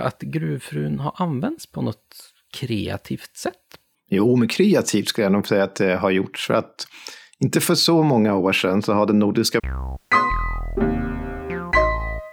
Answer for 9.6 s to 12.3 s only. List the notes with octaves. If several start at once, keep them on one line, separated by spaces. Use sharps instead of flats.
C2
B3 C6 D#6 B6
E1
D#2 C3
F3
A1 D#5 C6 B6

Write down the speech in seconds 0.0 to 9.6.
att gruvfrun har använts på något kreativt sätt. Jo, men kreativt skulle jag nog säga att det har gjorts. För att inte för så många år sedan så hade Nordiska